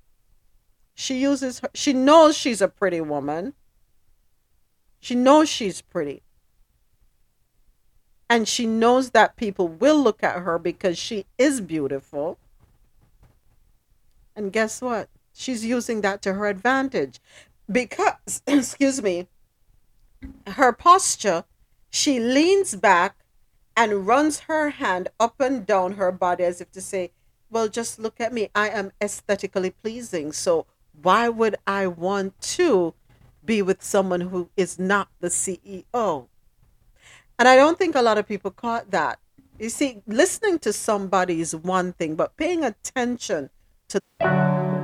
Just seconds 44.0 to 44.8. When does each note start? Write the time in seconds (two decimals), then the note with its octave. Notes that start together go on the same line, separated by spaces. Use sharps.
44.21 D3 F#3 F#4 D5 E5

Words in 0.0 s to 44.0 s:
she uses her, she knows she's a pretty woman. She knows she's pretty. And she knows that people will look at her because she is beautiful. And guess what? She's using that to her advantage. Because, excuse me, her posture, she leans back and runs her hand up and down her body as if to say, Well, just look at me. I am aesthetically pleasing. So why would I want to be with someone who is not the CEO? And I don't think a lot of people caught that. You see, listening to somebody is one thing, but paying attention to